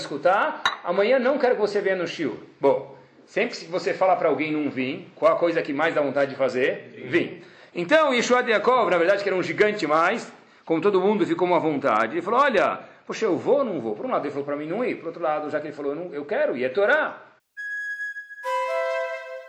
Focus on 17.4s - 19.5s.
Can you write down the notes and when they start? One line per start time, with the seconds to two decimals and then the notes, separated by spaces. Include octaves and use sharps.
17.57 G#6
18.44 C5 B5
18.68 E5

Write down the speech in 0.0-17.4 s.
escutar, amanhã não quero que você venha no shiur. Bom, sempre que você fala para alguém não vir, qual a coisa que mais dá vontade de fazer? Vim. Então, Yeshua de Yaakov, na verdade, que era um gigante mais, como todo mundo ficou uma vontade, ele falou: Olha, poxa, eu vou ou não vou? Por um lado, ele falou para mim não ir, por outro lado, já que ele falou, eu, não, eu quero, e é Torá.